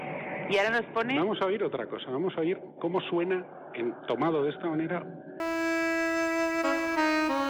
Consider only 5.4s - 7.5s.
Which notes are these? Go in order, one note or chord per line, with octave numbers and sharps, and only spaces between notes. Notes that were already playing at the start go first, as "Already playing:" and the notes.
Already playing: E4
C#4 E4
D#4
C#4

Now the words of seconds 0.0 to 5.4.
Y ahora nos pone... Vamos a oír otra cosa, vamos a oír cómo suena, en, tomado de esta manera,